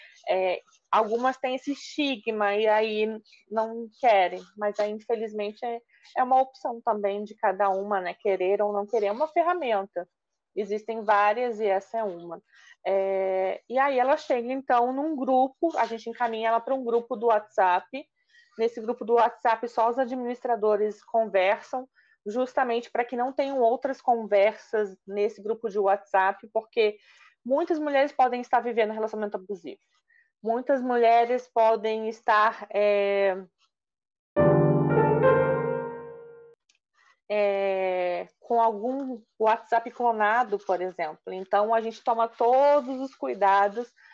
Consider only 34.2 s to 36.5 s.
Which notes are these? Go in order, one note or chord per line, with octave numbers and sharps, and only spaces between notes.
E2 D3 G3 D4 F4 D5
A#4
A4
C5
A#4